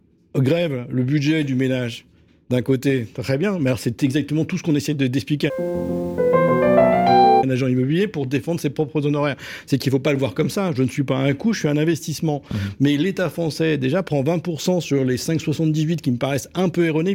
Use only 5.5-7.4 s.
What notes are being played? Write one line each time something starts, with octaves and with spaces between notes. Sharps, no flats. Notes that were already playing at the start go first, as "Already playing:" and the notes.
Already playing: C5
F3
F1
F3
F1
F3 B4
E2 C5
B2 C5
B1 D5
B1 E5
B1 F5
B2 G5
A3